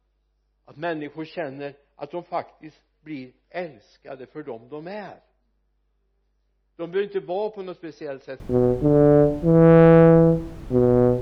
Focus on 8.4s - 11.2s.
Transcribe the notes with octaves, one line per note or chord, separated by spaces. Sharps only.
B2
D3
E3
B2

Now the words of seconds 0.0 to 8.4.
Att människor känner att de faktiskt blir älskade för dem de är. De behöver inte vara på något speciellt sätt.